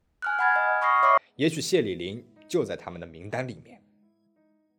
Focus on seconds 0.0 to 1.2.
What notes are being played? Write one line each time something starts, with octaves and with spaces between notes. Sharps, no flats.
G#5 F6 F#6
F#5 G#5 B5 F6 G#6 A6
D#5
B5 C#6 D#6 F6 A#6 C7
C#5 E5 B5 C#6 D6 C7